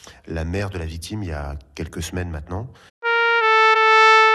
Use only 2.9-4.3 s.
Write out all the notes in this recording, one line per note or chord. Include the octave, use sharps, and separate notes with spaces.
A#4
A4
A4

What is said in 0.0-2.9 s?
la mère de la victime il y a quelques semaines maintenant